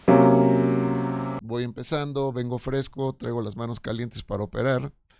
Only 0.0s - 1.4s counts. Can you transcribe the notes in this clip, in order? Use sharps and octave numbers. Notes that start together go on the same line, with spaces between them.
C3 F#3 A#3 C#4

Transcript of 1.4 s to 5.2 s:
Voy empezando, vengo fresco, traigo las manos calientes para operar